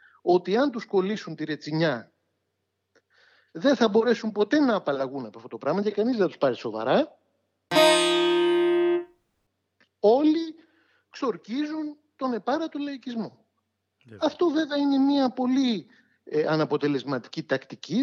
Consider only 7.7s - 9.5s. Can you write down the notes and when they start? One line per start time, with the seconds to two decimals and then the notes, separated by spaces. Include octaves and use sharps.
7.71 F3 D#4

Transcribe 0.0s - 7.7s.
ότι αν τους κολλήσουν τη ρετσινιά δεν θα μπορέσουν ποτέ να απαλλαγούν από αυτό το πράγμα και κανείς δεν τους πάρει σοβαρά,